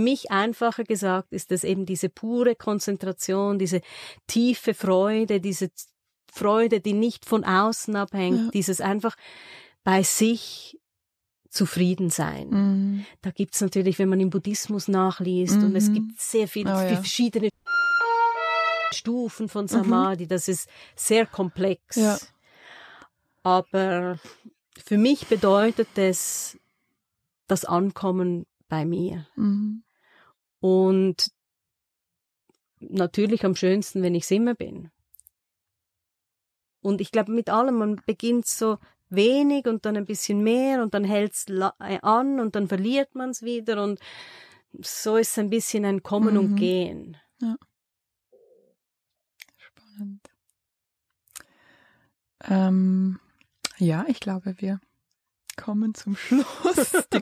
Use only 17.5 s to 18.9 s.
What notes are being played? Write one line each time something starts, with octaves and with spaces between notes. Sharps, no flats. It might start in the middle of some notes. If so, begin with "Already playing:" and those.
F6
A#4
E5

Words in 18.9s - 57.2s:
Stufen von Samadhi, das ist sehr komplex. Ja. Aber für mich bedeutet es das Ankommen bei mir. Mhm. Und natürlich am schönsten, wenn ich's immer bin. Und ich glaube, mit allem, man beginnt so wenig und dann ein bisschen mehr und dann hält's äh, an und dann verliert man's wieder und so ist es ein bisschen ein Kommen Mhm. und Gehen. Spannend. Ähm, ja, ich glaube, wir kommen zum Schluss. Die